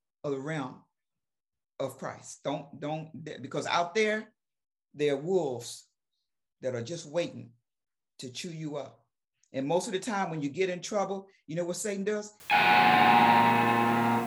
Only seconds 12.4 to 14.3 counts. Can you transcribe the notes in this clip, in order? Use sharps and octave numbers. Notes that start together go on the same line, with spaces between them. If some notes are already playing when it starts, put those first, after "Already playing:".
A#2 G#3 F#5 G#5